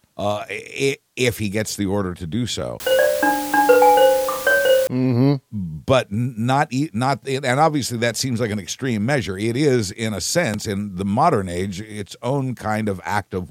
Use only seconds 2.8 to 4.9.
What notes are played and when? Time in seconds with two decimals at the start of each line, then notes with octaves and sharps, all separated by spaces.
2.87 C5
2.99 D5
3.23 D4
3.54 D4
3.69 B4
3.82 G#5
3.97 C5
4.29 D6
4.47 C#5
4.65 C5